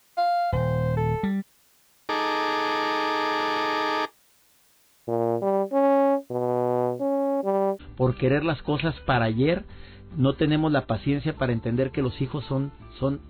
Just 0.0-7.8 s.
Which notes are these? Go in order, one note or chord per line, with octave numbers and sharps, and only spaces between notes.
F5
D#1 C5
A4
G3
D#4 G#4 A4 A#5 D6
A#2
G3
C#4
B2
C#4
G3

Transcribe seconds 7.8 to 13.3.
Por querer las cosas para ayer, no tenemos la paciencia para entender que los hijos son,